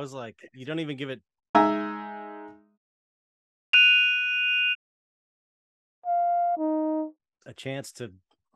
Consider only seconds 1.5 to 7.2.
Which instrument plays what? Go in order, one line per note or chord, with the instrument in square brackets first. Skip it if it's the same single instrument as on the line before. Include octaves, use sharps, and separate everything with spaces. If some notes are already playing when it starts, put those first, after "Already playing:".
[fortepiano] G#3 D#4 E5 G#5 A#5
[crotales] F#6 D#7 F7
[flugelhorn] F5
D#4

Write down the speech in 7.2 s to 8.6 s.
a chance to